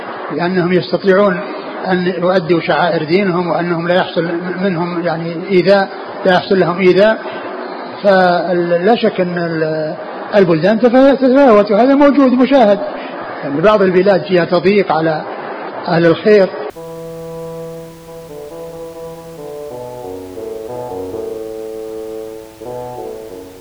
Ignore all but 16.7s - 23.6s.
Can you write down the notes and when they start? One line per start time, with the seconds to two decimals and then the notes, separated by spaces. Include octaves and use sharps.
16.76 E3
18.07 E3
18.29 D3
18.50 E3
18.72 E3
18.94 E3
19.16 E3
19.38 D3
19.70 B2
20.04 F#2
20.36 A2
20.68 B2
20.90 F#2
21.12 A2
22.60 A2
22.65 B2
22.98 A2
23.30 F#2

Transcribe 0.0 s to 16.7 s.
لأنهم يستطيعون أن يؤدوا شعائر دينهم وأنهم لا يحصل منهم يعني إيذاء لا يحصل لهم إيذاء. فلا شك أن البلدان تتفاوت وهذا موجود مشاهد. يعني بعض البلاد فيها تضييق على أهل الخير